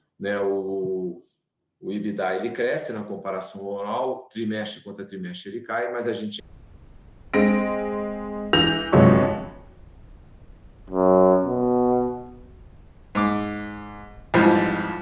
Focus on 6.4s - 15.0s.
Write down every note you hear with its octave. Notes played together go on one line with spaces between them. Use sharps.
G#3 C4 A#6 D7
E3 G6 A#6 F7
G1 C3 F3 F#3 G#3 C#6
F#2
B2
G#2 D6
F2 G#2 E3 F3 G3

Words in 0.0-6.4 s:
né, o, o EBITDA ele cresce na comparação anual, trimestre contra trimestre ele cai, mas a gente